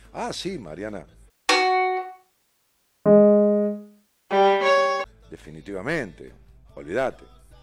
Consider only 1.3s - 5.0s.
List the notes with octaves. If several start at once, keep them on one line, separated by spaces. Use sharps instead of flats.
F#4
G#3
G3
C#5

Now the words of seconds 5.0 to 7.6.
definitivamente, olvídate.